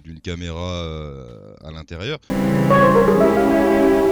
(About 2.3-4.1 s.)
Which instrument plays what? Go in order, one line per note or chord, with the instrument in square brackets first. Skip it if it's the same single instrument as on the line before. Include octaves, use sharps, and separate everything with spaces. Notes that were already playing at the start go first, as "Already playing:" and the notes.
Already playing: [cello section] C#3 E3 G3 C4
[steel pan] C#5
C5
A#4
G#4
[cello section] G#3 C#4 E4 G4 [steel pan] E5
[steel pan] F5
E5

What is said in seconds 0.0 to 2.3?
d'une caméra euh, à l'intérieur.